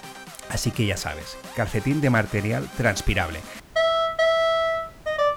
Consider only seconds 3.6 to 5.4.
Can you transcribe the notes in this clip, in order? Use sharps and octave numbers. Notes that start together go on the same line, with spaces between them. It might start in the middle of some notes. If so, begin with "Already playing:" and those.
E5
E5
D#5
D5